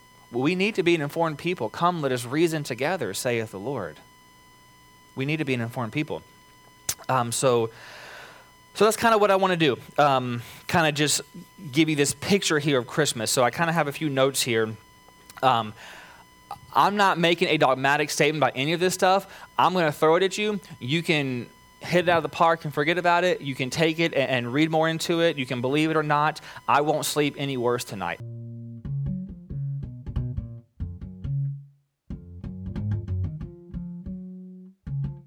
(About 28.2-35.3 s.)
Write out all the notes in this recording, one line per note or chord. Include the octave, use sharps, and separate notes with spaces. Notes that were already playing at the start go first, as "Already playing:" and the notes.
Already playing: A#2
C#3
F#3
F3
C#3
B2
A#2
B2
A#2
F2
F#2
C#3
F2
F#2
A#2
G#2
F2
F#2
D#3
F3
F3
F#3
C#3
F3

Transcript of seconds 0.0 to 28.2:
We need to be an informed people. Come, let us reason together, saith the Lord we need to be an informed people. Um, so, so that's kind of what I want to do. Um, kind of just give you this picture here of Christmas. So I kind of have a few notes here. Um, I'm not making a dogmatic statement about any of this stuff. I'm going to throw it at you. You can hit it out of the park and forget about it. You can take it and, and read more into it. You can believe it or not. I won't sleep any worse tonight.